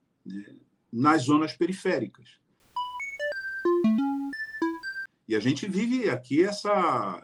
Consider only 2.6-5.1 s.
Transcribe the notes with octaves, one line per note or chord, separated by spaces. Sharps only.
B5
C#7
D5
G6
F4
A3
C#4
A6
E4
G6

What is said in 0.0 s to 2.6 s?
né, nas zonas periféricas.